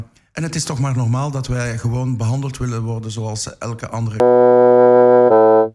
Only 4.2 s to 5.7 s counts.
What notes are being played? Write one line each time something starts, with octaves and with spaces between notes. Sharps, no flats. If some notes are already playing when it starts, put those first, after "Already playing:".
Already playing: B2
A2